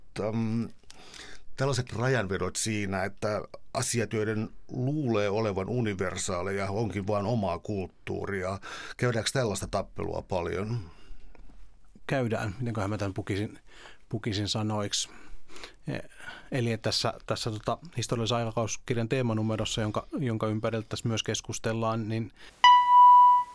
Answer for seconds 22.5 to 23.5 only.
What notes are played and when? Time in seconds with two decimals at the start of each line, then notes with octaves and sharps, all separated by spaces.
22.64 B5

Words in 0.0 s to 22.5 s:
Um, tällaiset rajanvedot siinä, että asiat, joiden luulee olevan universaaleja, onkin vain omaa kulttuuria. Käydäänkö tällaista tappelua paljon? Käydään. Mitenköhän mä tämän pukisin, pukisin sanoiksi? Eli tässä, tässä tota, historiallisen aikakauskirjan teemanumerossa, jonka, jonka ympäriltä tässä myös keskustellaan, niin